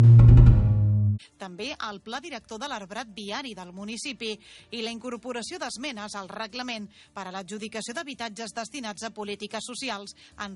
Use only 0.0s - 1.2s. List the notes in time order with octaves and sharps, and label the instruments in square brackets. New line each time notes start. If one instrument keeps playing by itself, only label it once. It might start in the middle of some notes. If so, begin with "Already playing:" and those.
Already playing: [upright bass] A#2
C#3
B2
A#2
G#2